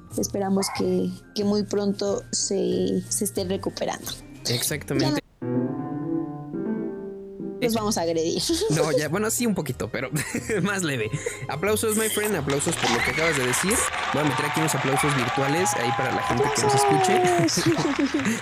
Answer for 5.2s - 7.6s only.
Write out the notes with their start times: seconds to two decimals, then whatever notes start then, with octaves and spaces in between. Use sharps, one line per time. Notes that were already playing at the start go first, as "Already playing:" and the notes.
5.42 B2
5.54 C3
5.66 D3
5.78 D3
5.91 D3
6.02 E3
6.12 D3
6.53 G3
6.65 A3
6.77 G3
7.40 G3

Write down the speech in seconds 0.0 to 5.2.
esperamos que, que muy pronto se, se esté recuperando. Ya no Exactamente.